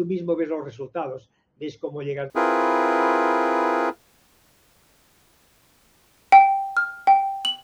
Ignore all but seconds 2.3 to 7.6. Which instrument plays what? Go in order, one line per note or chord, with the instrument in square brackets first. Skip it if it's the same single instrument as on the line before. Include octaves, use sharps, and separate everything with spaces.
[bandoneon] C4 E4 F4 G#4 A#4 B4
[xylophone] G5
F6
G5
F#7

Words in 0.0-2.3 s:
mismo ves los resultados. Ves cómo llegas